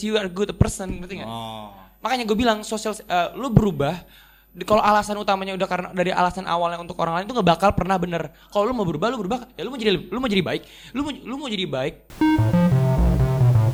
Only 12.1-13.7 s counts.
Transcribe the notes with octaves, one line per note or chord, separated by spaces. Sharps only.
D#4
A2
F3
C3
A#1
C3
B2
A2